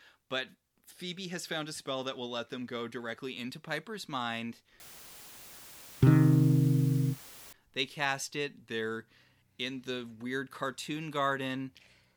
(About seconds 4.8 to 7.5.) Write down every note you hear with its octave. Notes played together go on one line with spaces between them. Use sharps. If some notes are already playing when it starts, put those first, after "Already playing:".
C3 D#3